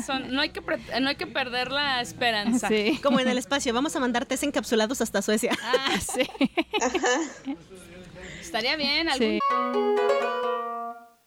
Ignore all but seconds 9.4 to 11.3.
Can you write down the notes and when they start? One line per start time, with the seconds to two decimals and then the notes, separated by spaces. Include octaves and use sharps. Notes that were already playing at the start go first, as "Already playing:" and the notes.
Already playing: C#5
9.50 B3
9.74 G#4
9.96 A#3 B4
10.09 C#5
10.20 A#3 B4
10.43 A#3